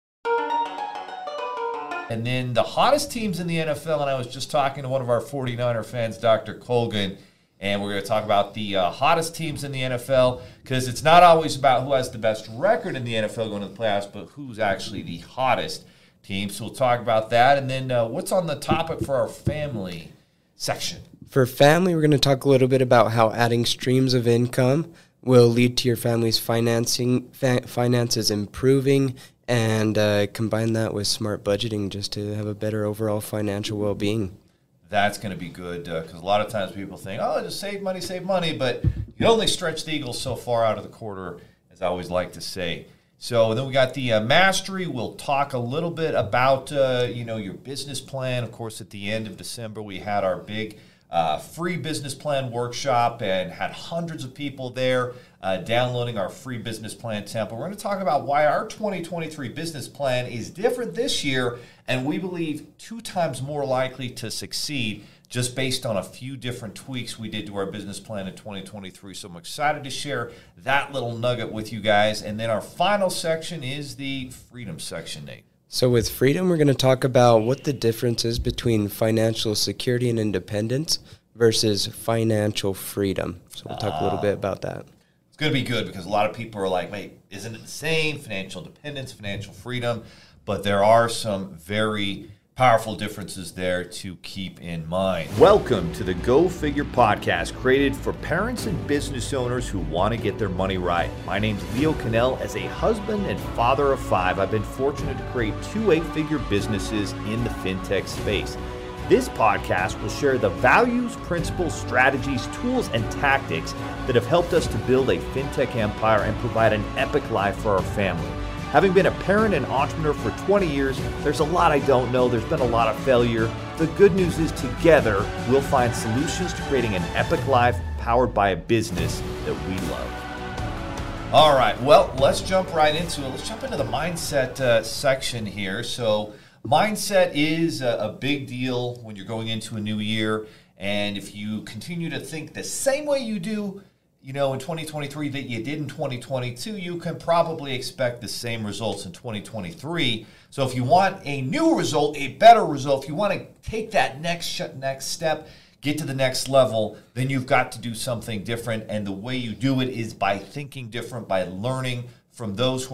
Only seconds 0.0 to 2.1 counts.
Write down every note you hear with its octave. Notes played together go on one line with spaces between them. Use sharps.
A#4
D4
A#5
F#3
G#5
F#3
F#5
D5
B4
A#4
D3
F4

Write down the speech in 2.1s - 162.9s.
And then the hottest teams in the NFL, and I was just talking to one of our 49er fans, Dr. Colgan, and we're going to talk about the uh, hottest teams in the NFL because it's not always about who has the best record in the NFL going to the playoffs, but who's actually the hottest team. So we'll talk about that. And then uh, what's on the topic for our family section? For family, we're going to talk a little bit about how adding streams of income will lead to your family's financing fa- finances improving and uh, combine that with smart budgeting just to have a better overall financial well-being. That's going to be good because a lot of times people think, oh, just save money, save money. But you only stretch the Eagles so far out of the quarter, as I always like to say. So then we got the uh, mastery. We'll talk a little bit about uh, you know your business plan. Of course, at the end of December, we had our big uh, free business plan workshop and had hundreds of people there uh, downloading our free business plan template. We're going to talk about why our 2023 business plan is different this year, and we believe two times more likely to succeed just based on a few different tweaks we did to our business plan in 2023. So I'm excited to share that little nugget with you guys. And then our final section is the freedom section, Nate. So, with freedom, we're going to talk about what the difference is between financial security and independence versus financial freedom. So, we'll talk a little bit about that. It's going to be good because a lot of people are like, wait, isn't it the same? Financial independence, financial freedom. But there are some very powerful differences there to keep in mind. Welcome to the Go Figure podcast, created for parents and business owners who want to get their money right. My name's Leo Cannell. As a husband and father of five, I've been fortunate to create two eight figure businesses in the fintech space. This podcast will share the values, principles, strategies, tools, and tactics that have helped us to build a fintech empire and provide an epic life for our family. Having been a parent and entrepreneur for 20 years, there's a lot I don't know. There's been a lot of failure. The good news is, together, we'll find solutions to creating an epic life powered by a business that we love. All right, well, let's jump right into it. Let's jump into the mindset uh, section here. So, mindset is a, a big deal when you're going into a new year. And if you continue to think the same way you do, you know, in 2023 that you did in 2022, you can probably expect the same results in 2023. So if you want a new result, a better result, if you want to take that next next step, get to the next level, then you've got to do something different. And the way you do it is by thinking different, by learning from those who